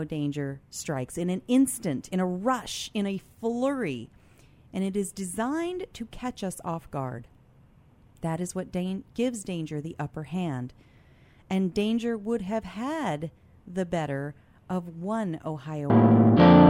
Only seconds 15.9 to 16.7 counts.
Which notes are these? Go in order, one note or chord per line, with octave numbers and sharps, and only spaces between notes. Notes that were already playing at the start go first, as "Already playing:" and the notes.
Already playing: A2 G3 A#3 F4
F2 D3 F3 A#3 D4